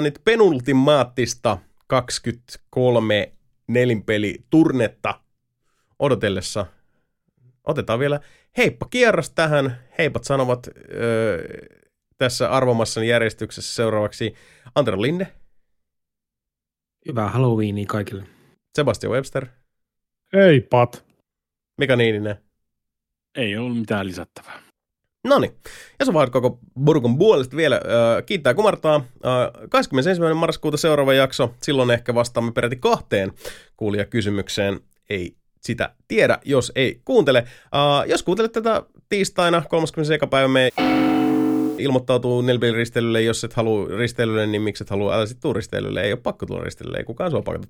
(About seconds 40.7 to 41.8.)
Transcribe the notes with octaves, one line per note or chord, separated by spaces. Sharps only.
C4 D#4 A4 C5 F#5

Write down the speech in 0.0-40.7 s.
nyt penultimaattista 23 nelinpeli turnetta odotellessa. Otetaan vielä heippa kierros tähän. Heipat sanovat öö, tässä arvomassani järjestyksessä seuraavaksi Antero Linde, Hyvää Halloweenia kaikille. Sebastian Webster, Ei pat. Mika Niininen. Ei ollut mitään lisättävää. No niin, ja se vaan koko Burgun puolesta vielä äh, kiittää kumartaa. Äh, 21. marraskuuta seuraava jakso, silloin ehkä vastaamme peräti kahteen kuulijakysymykseen. Ei sitä tiedä, jos ei kuuntele. Uh, jos kuuntelet tätä tiistaina 30. päivä, me